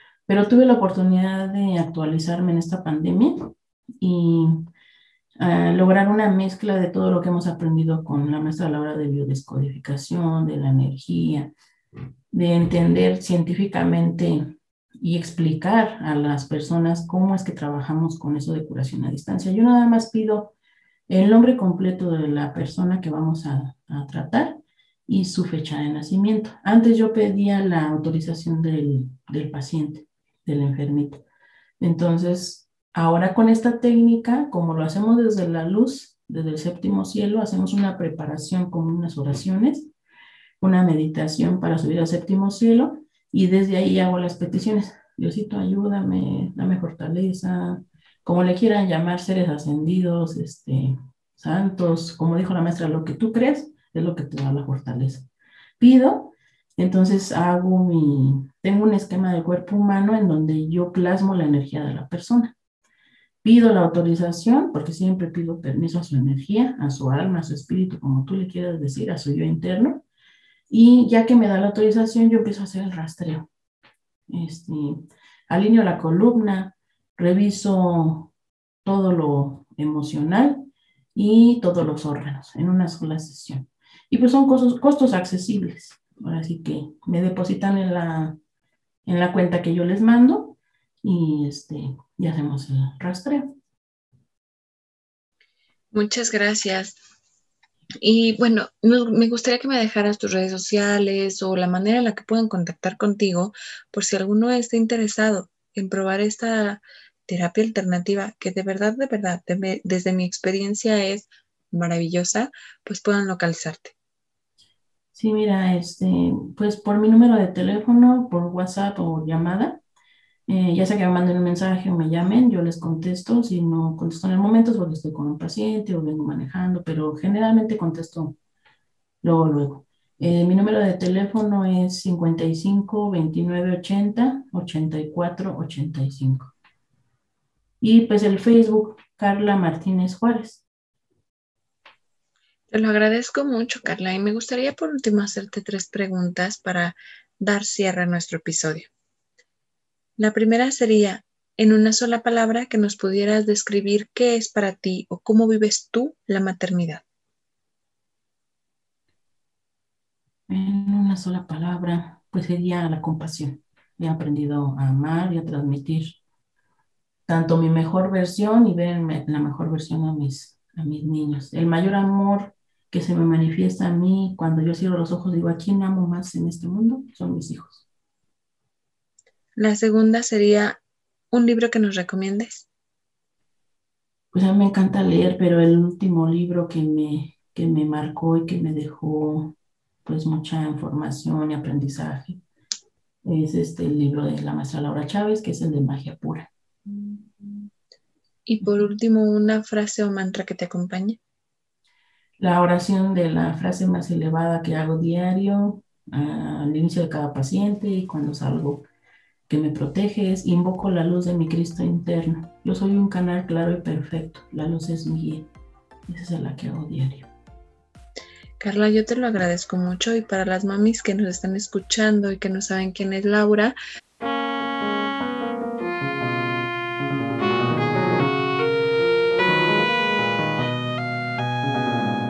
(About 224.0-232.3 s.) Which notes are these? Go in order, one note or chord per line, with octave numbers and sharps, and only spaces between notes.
A#3 C#4
A#3
G#3
B3
A#3
A#3
F3 F4
C#3
B2
C#3
C#3
A#2
A#2
G#2 F#4
A#2
B2
D#3
G#4
F#3
F3
D#3
C#3 F#4
A#4
F3
F3
F#3 B4
D#3
F3
G#3
A#3
A#3
G#3
G#3
A#2
D#3
B2 D#5
F5
B2 G#5
C#3
B2
A#2
G#2